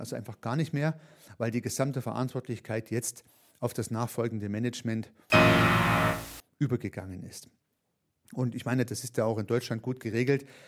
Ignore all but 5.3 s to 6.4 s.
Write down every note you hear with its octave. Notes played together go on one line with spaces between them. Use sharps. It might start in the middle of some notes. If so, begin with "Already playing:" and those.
A1 F#2 A#2 D#5 D#7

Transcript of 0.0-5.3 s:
Also einfach gar nicht mehr, weil die gesamte Verantwortlichkeit jetzt auf das nachfolgende Management